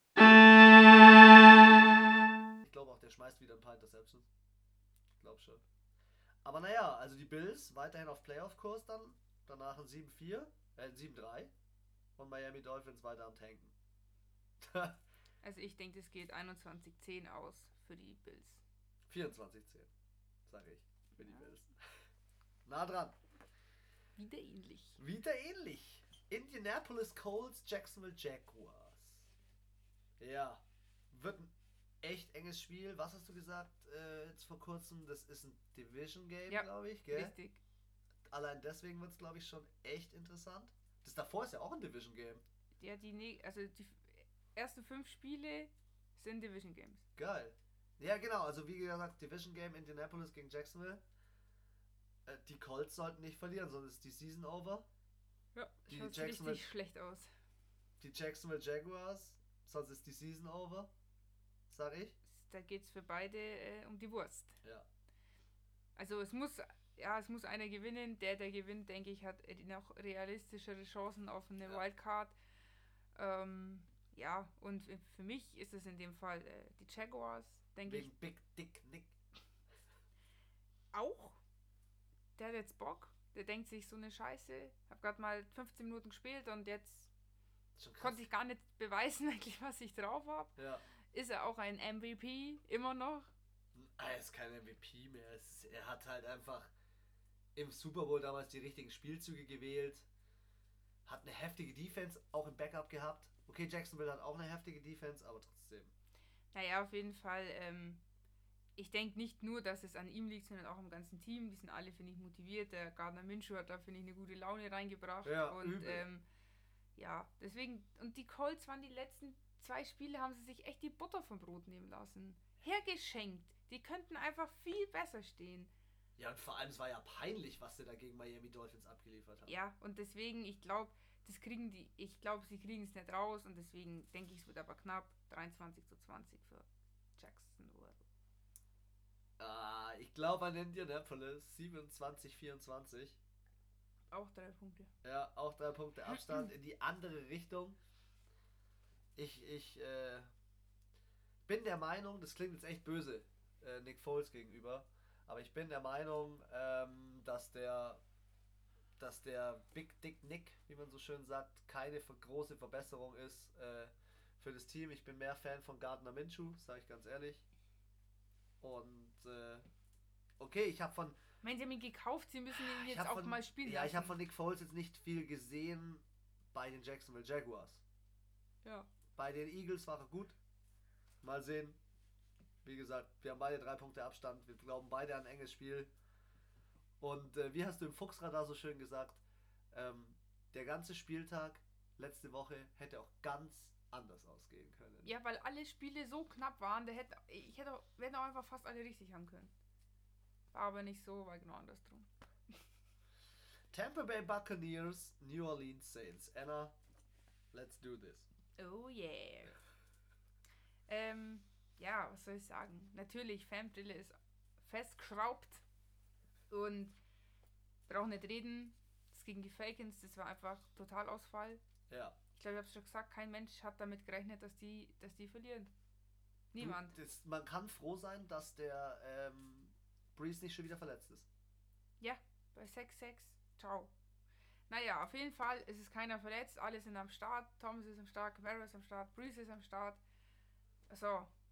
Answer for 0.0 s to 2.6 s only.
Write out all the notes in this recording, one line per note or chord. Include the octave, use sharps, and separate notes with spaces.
A3 A5